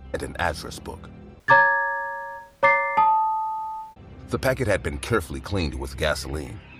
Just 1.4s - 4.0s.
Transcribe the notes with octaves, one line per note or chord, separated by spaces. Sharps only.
C#5 A#5 D6 G#6 A6
C#5 A#5 D6 A6 C7
A5 D#6